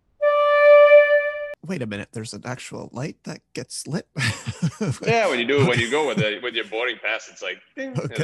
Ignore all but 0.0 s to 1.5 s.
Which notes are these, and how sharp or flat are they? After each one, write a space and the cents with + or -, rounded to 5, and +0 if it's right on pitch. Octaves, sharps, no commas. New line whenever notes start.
D5 -5